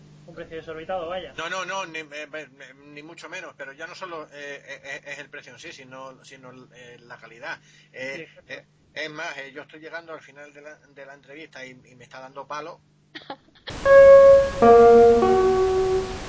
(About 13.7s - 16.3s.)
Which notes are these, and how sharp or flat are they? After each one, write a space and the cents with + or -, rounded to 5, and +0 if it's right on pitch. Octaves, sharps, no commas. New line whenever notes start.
C#5 -15
A#3 +5
F#4 +30